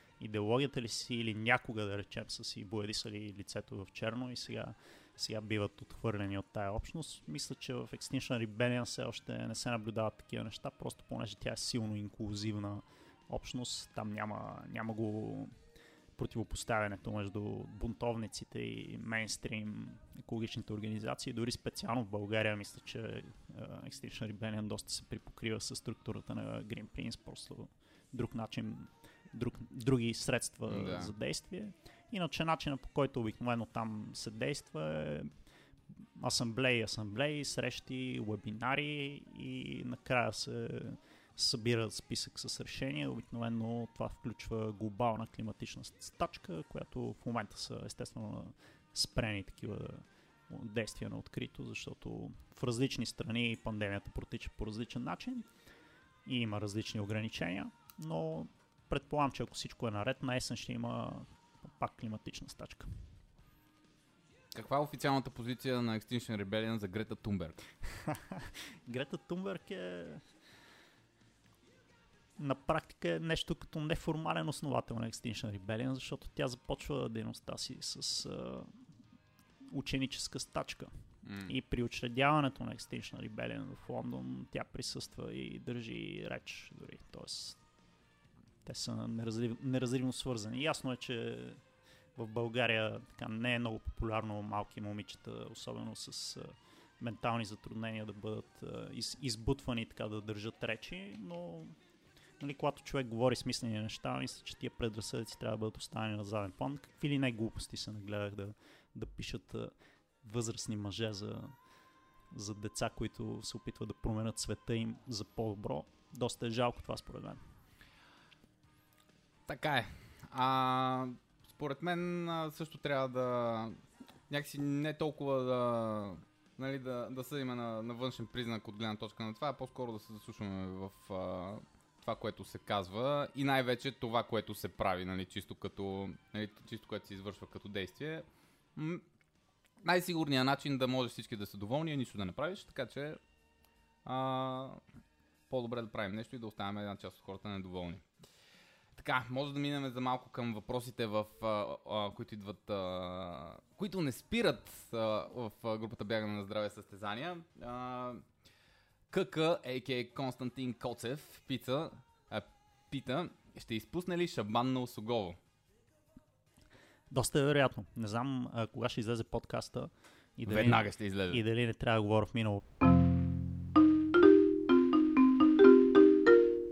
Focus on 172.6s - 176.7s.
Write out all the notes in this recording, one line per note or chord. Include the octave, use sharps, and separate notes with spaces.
F2 C3 F3 C4
D#4
F4
D#4 G4
C4 F4
D#4
C4
D#4
G4
C4 F4
D#4 G4
F4 A#4